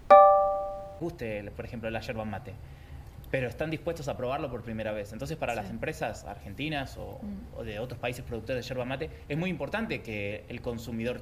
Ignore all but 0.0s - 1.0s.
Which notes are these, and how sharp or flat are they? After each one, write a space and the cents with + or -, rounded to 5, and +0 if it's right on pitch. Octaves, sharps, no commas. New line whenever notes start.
D5 +0 G5 +0 D6 +0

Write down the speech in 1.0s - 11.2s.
guste, por ejemplo, la yerba mate pero están dispuestos a probarlo por primera vez. Entonces, para las empresas argentinas mm. o, de otros países productores de yerba mate, es muy importante que el consumidor